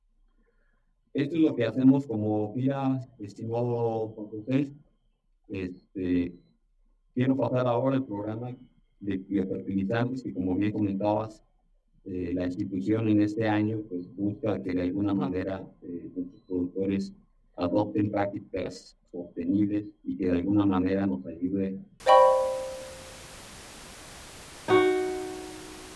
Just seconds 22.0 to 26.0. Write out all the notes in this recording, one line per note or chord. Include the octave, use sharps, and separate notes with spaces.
C5 D5 D#5 G5 B5 C#6
D#4 F#4